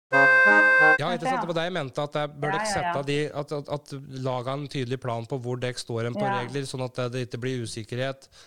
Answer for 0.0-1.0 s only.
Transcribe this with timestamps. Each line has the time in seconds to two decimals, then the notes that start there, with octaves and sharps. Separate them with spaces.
0.13 C#3 C5
0.46 G#3 D#4
0.80 D#3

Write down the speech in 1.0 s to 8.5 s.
Ja, ikke sant? det var det jeg mente. At jeg bør ja, ja, ja. De, at, at, at laga en tydelig plan på hvor dere står hen på regler, sånn at det ikke blir usikkerhet.